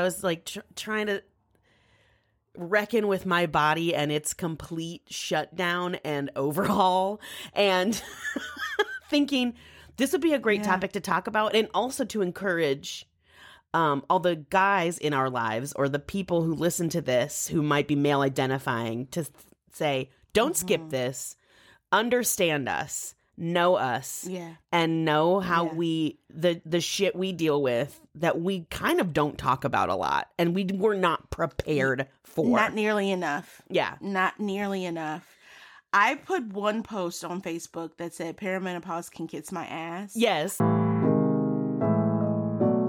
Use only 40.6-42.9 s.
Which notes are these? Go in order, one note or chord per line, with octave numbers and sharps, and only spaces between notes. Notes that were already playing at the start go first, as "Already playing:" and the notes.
Already playing: A2 E3 G3 F5
C3 D#3 G#3
A2 E3 G#3 E5
D#5
B2 F#3 A3 D5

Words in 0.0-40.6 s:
was like tr- trying to reckon with my body and its complete shutdown and overhaul and thinking this would be a great Yeah. topic to talk about and also to encourage um, all the guys in our lives or the people who listen to this who might be male identifying to th- say, don't skip Mhm. this, understand us, know us, Yeah. and know how Yeah. we the the shit we deal with that we kind of don't talk about a lot and we were not prepared for. Not nearly enough. yeah. Not nearly enough. I put one post on Facebook that said perimenopause can kiss my ass. Yes.